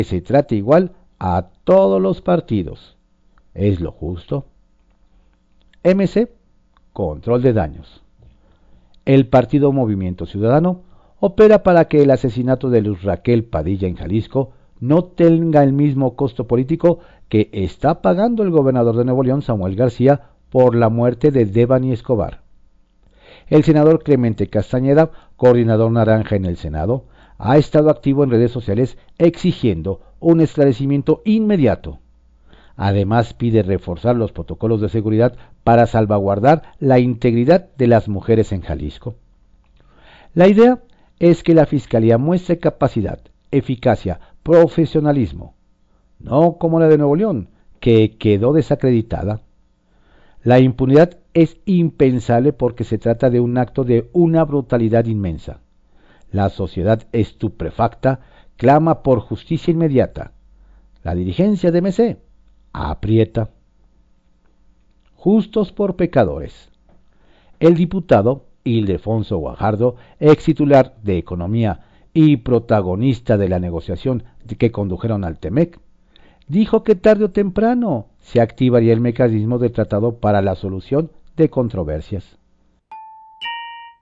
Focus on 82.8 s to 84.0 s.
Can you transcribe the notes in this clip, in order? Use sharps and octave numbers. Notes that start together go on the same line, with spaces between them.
A5
A#5 A#6 D7 F7 F#7